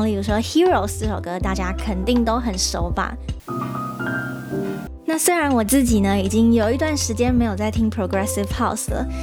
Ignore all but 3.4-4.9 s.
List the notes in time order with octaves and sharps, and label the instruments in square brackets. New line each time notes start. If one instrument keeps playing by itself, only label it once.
[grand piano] C2 A#2 F3 D#6
D6
D#6
C2 A#2 F3 F6
G6
F6
D#2 D#3 G3 D4